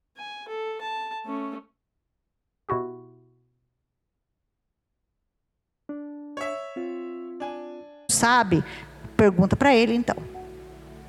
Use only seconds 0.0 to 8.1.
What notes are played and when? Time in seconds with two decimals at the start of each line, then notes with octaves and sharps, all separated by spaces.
0.17 G#5
0.48 A4
0.82 A5
1.25 A3 C#4
2.69 B2 E4 F#4 G4
5.89 D4
6.37 C#5 E5
6.76 C4 F4
7.40 D4 G#5